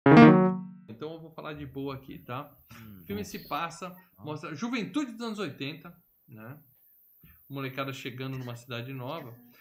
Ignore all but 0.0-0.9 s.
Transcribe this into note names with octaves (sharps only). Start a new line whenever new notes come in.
C#3
D#3
A#3
D#3
F#3